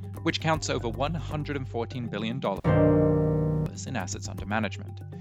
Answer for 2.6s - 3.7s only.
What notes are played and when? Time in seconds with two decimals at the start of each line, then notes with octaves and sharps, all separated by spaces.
2.64 B1 G2 D#3 A#3 D4 C5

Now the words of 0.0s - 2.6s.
which counts over $114 billion